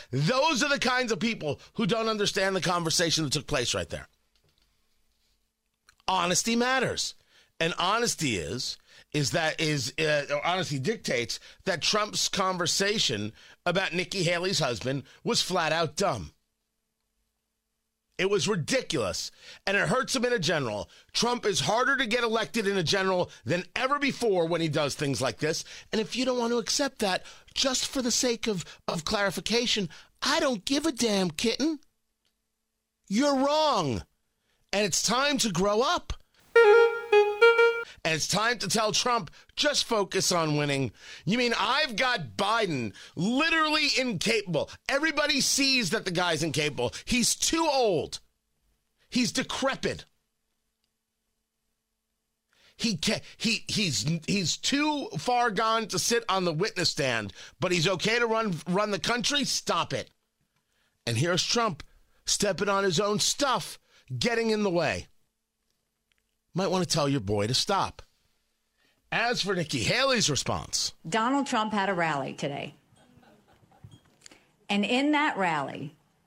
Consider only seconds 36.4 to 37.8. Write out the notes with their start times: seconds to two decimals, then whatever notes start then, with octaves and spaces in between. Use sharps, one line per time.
36.56 A#4
36.64 G#4
36.73 A#4
37.12 G#4
37.41 A#4
37.58 A#4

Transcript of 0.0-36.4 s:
Those are the kinds of people who don't understand the conversation that took place right there. Honesty matters. And honesty is is that is uh, honesty dictates that Trump's conversation about Nikki Haley's husband was flat out dumb. It was ridiculous, and it hurts him in a general. Trump is harder to get elected in a general than ever before when he does things like this. And if you don't want to accept that, just for the sake of, of clarification, I don't give a damn, kitten. You're wrong. And it's time to grow up.